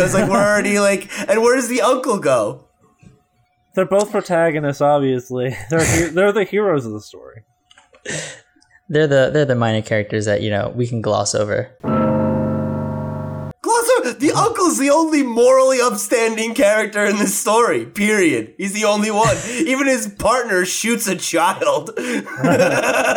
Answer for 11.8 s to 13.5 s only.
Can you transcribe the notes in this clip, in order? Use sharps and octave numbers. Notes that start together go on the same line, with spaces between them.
G1 B2 A3 C4 D#4 E6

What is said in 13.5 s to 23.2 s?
Gloss over, the uncle's the only morally upstanding character in this story. Period. He's the only one. Even his partner shoots a child.